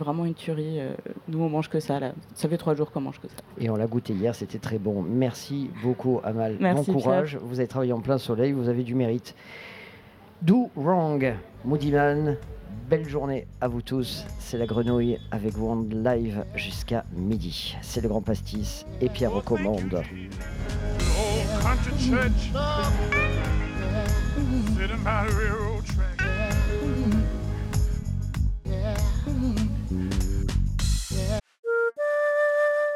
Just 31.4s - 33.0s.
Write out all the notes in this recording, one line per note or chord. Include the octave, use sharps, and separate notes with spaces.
A#4
D5